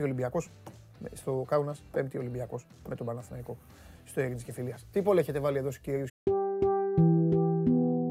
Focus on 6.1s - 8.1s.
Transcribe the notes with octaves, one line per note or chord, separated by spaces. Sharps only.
G4
G4
E3
G4
B3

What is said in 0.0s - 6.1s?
Ολυμπιακός στο Κάουνας, Πέμπτη Ολυμπιακός με τον Παναθηναϊκό στο Ειρήνης και Φιλίας. Τι πόλη έχετε βάλει εδώ στους κυρίους